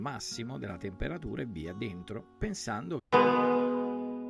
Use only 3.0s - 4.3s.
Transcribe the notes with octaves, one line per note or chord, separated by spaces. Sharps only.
B2 G#3 B3